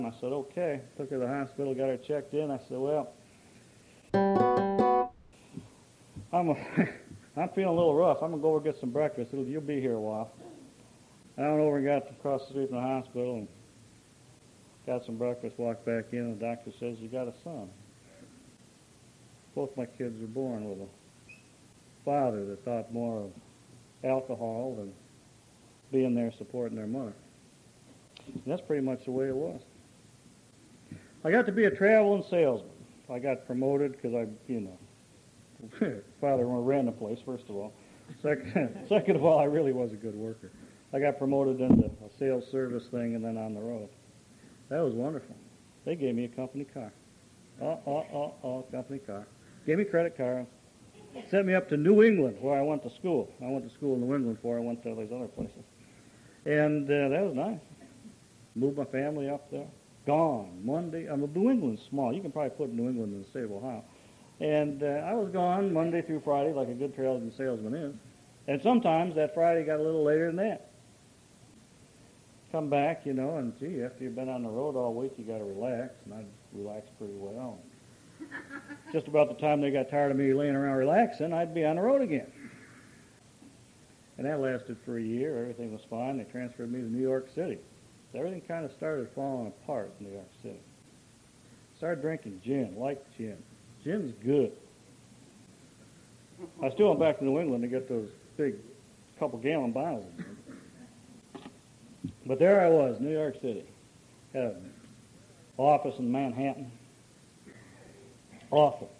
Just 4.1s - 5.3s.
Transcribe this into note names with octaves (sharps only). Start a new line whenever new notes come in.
G3
B3 F#4
G3
B3 F#4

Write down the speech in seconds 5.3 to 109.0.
I'm a, I'm feeling a little rough. I'm gonna go over and get some breakfast. It'll, you'll be here a while. I went over and got across the street from the hospital and got some breakfast. Walked back in, and the doctor says you got a son. Both my kids were born with a father that thought more of alcohol than being there supporting their mother. And that's pretty much the way it was. I got to be a traveling salesman. I got promoted because I, you know, father ran the place, first of all. Second, second of all, I really was a good worker. I got promoted into a sales service thing and then on the road. That was wonderful. They gave me a company car. Oh, oh, oh, company car. Gave me credit card. Sent me up to New England where I went to school. I went to school in New England before I went to all these other places. And uh, that was nice. Moved my family up there. Gone Monday. I mean, New England's small. You can probably put New England in the state of Ohio. And uh, I was gone Monday through Friday, like a good traveling salesman is. And sometimes that Friday got a little later than that. Come back, you know, and gee, after you've been on the road all week, you got to relax. And I relaxed pretty well. Just about the time they got tired of me laying around relaxing, I'd be on the road again. And that lasted for a year. Everything was fine. They transferred me to New York City. So everything kind of started falling apart in New York City. Started drinking gin, like gin. Gin's good. I still went back to New England to get those big couple gallon bottles. But there I was, New York City. Had an office in Manhattan. Awful.